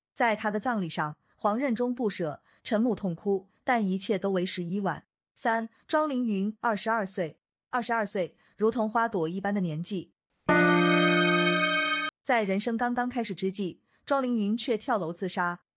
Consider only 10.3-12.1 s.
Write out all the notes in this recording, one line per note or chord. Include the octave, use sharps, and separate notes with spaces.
F3 D4 D#5 D#6 G6 C#7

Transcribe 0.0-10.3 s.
在他的葬礼上，黄任中不舍，陈母痛哭，但一切都为时已晚。三庄凌云，二十二岁，二十二岁如同花朵一般的年纪，